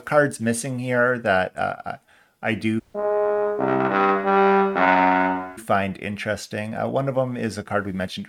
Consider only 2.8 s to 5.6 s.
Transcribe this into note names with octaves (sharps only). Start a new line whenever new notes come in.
G#3
C2
G2
G3
F#2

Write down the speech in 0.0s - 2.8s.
cards missing here that uh, I do